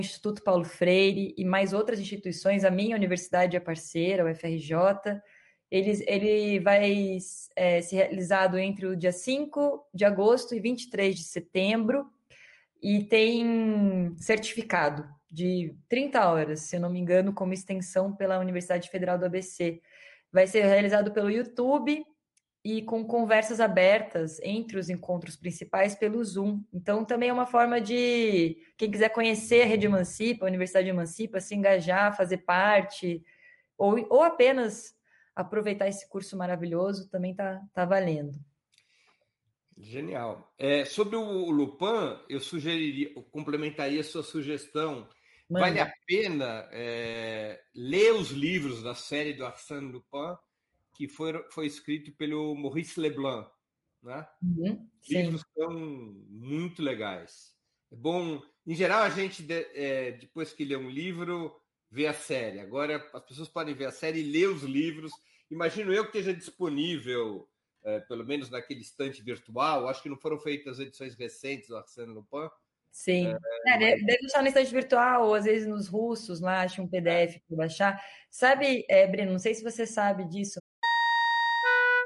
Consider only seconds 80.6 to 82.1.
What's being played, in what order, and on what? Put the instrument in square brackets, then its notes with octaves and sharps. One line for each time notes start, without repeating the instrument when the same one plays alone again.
[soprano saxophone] A#5
[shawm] B4